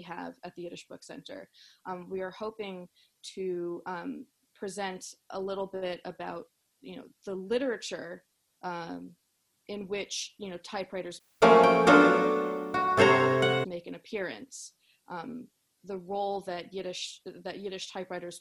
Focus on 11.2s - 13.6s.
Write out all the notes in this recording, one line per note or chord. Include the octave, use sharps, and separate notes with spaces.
F3 F#3 A3 A#3 C#4
G5
F#3 B3 D4 F4 F#4 A4
F#4
C3 A4 C5 C#5 A#5
F#5